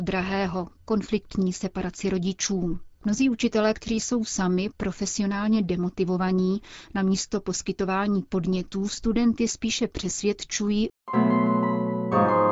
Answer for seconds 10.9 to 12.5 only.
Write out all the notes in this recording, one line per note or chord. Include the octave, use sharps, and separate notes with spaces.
C6
B2 F#3 A3 B5
C6
C6
B5
G#2 F3 G#3 C#6
C6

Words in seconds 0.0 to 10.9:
drahého, konfliktní separaci rodičů. Mnozí učitelé, kteří jsou sami profesionálně demotivovaní, na místo poskytování podnětů studenty spíše přesvědčují